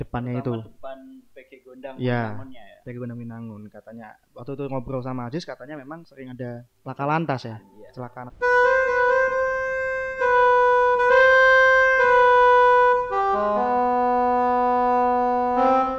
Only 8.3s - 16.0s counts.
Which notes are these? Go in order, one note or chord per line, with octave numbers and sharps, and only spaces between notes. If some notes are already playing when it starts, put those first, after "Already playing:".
B4
C5
B4
C5
C5
B4
B4
C5
B4
G4
G#3
B3
C4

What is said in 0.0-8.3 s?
depannya itu. depan PG Gondang Iya. Winangunnya ya. Dari Gunung Winangun katanya. Waktu itu ngobrol sama Aziz katanya memang sering ada laka lantas ya. Iya. kecelakaan